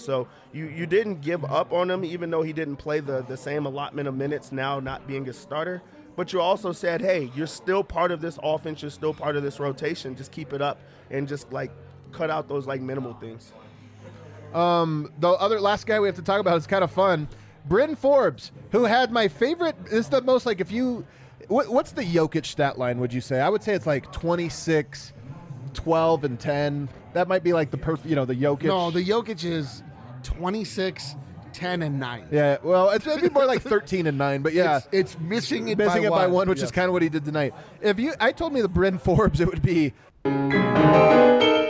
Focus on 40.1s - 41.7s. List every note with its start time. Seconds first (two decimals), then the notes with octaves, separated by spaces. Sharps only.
40.25 C#3
40.51 B1 G#3 G#6 B6
40.75 F#1 D#2 D3 E3 D#4
40.93 G4 A4 C5 D#5 G5
41.09 B3 D4 D#4 G#4 B4 D#5
41.40 D#4 A4 A#4 C#7 E7 G7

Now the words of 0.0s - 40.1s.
So you, you didn't give up on him, even though he didn't play the, the same allotment of minutes now, not being a starter. But you also said, hey, you're still part of this offense. You're still part of this rotation. Just keep it up and just like cut out those like minimal things. Um, the other last guy we have to talk about is kind of fun. Bryn Forbes, who had my favorite. This is the most like if you. What, what's the Jokic stat line? Would you say? I would say it's like 26, 12, and 10. That might be like the perfect. You know, the Jokic. no, the Jokic is 26, 10, and 9. Yeah. Well, it's maybe more like 13 and nine. But yeah. It's, it's missing it missing by it by one, which Yeah. is kind of what he did tonight. If you, I told me the Bryn Forbes, it would be